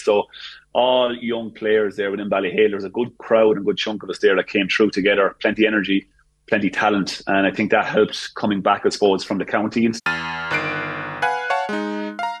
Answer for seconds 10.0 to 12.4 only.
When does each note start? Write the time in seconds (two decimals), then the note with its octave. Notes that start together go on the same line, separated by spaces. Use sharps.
10.06 E2 F6 A6 D#7
10.51 G1 D#3 F#6 C7 D7
11.22 B4 F5 F#5 G#5 F#6
11.50 C#5 F5 F#5 A5
11.69 G#3 D#4
12.19 F5 A#5